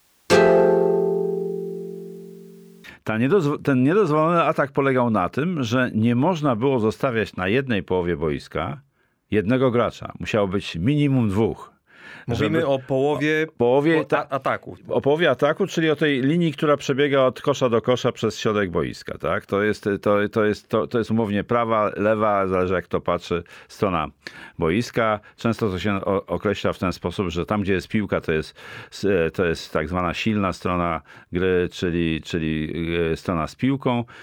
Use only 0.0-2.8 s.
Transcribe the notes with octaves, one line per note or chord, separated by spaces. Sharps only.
F3 A3 G4 G#4 E5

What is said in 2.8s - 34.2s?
ta ten niedozwolony atak polegał na tym, że nie można było zostawiać na jednej połowie boiska jednego gracza. Musiało być minimum dwóch. Mówimy żeby, o połowie, połowie ta, ataku. O połowie ataku, czyli o tej linii, która przebiega od kosza do kosza przez środek boiska. Tak? To, jest, to, to, jest, to, to jest umownie prawa, lewa, zależy jak to patrzy, strona boiska. Często to się określa w ten sposób, że tam, gdzie jest piłka, to jest, to jest tak zwana silna strona gry, czyli, czyli e, strona z piłką